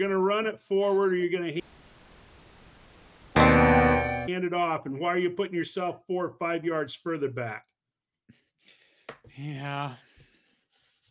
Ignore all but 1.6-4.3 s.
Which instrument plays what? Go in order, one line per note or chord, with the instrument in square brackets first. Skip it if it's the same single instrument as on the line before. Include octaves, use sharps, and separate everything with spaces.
[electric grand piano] D#2 [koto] B2 C4 [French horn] B3 [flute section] D5 F#5 G5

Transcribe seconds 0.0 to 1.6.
going to run it forward, or you're going to